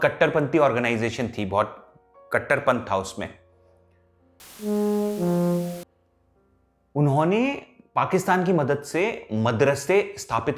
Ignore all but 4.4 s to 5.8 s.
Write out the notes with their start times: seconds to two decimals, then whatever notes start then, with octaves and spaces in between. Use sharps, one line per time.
4.62 G#3
5.18 F3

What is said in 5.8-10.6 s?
उन्होंने पाकिस्तान की मदद से मदरसे स्थापित